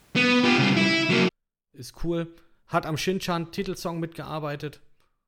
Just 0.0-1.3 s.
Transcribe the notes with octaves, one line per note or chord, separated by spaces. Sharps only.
B3
F4 G4
C#3 G3
E4
F#3 A#3